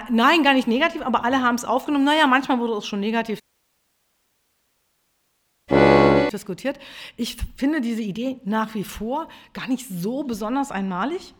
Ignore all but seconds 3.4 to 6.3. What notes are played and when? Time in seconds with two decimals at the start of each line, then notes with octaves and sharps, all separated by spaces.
5.71 C#2 C#4 D4 F#4 B4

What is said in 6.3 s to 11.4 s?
diskutiert. Ich finde diese Idee nach wie vor gar nicht so besonders einmalig.